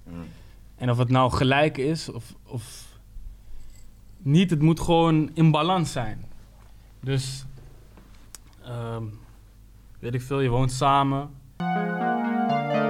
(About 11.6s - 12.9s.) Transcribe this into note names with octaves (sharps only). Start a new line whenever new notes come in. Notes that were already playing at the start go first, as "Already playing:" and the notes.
Already playing: F3 F#5
G#3
A#3
A#3
D3 F5
D5
A3 D#5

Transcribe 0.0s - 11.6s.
Mm. En of het nou gelijk is of, of niet, het moet gewoon in balans zijn. Dus, ehm, weet ik veel, je woont samen